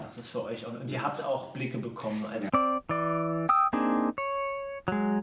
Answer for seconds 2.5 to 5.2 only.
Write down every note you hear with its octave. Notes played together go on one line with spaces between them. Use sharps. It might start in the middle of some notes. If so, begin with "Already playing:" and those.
C4 D5
E3 D5
G5 D#6 E6
A#3 C4 D4 D#4 G#4
C#5
F#3 G#3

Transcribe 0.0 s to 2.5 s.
Das ist für euch. auch- Und ihr habt auch Blicke bekommen, als Ja.